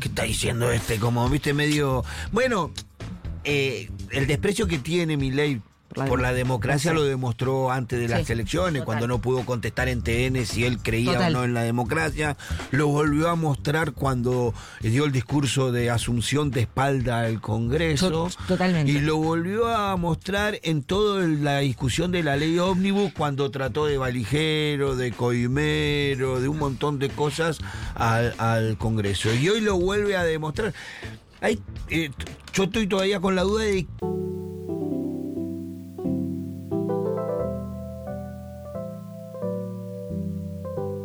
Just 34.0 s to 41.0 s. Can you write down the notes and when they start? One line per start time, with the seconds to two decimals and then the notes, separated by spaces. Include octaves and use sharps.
34.02 F#2 E3 G3 F#4 A4
34.69 G2 E3 G3 E4 G4
34.81 D4 F#4
34.91 C4 E4
35.04 D4
35.14 C4
35.25 D4
35.37 G2 F#3 C4 E4
35.98 F#4
36.04 G2 D3 F#3 C4 E4
36.71 A2 E3 G3 E4 G4
36.89 G4 B4
37.05 A4 C5
37.17 C5 E5
37.28 B4 D5
37.39 E2 B2 G3 C5 E5
38.07 E2 B2 G3 D5 F#5
38.65 D5
38.74 A2 E3 G3 C5 E5
39.34 C5
39.42 A2 F#3 B4 D5
40.10 F#2 E3 G3
40.65 C5
40.77 G2 D3 G3 G4 B4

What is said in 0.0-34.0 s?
¿Qué está diciendo este? Como, viste, medio. Bueno, eh, el desprecio que tiene mi ley por la democracia lo demostró antes de las elecciones, total. cuando no pudo contestar en TN si él creía Total. o no en la democracia. Lo volvió a mostrar cuando dio el discurso de asunción de espalda al Congreso. To- totalmente. Y lo volvió a mostrar en toda la discusión de la ley ómnibus cuando trató de valijero, de coimero, de un montón de cosas al, al Congreso. Y hoy lo vuelve a demostrar. Hay, eh, yo estoy todavía con la duda de